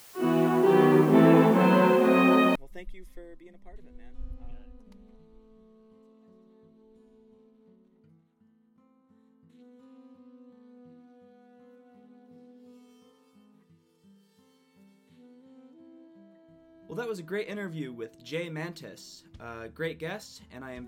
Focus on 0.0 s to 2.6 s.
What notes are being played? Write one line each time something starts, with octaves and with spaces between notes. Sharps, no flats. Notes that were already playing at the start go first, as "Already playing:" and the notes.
E3 B3 F#4
D#3 F#3 B3 G4
E3 A3 C4 A4
F#3 B3 C5
F#3 A3 C4 D#5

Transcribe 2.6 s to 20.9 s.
Well, thank you for being a part of it, man. Uh, Well, that was a great interview with Jay Mantis, a great guest, and I am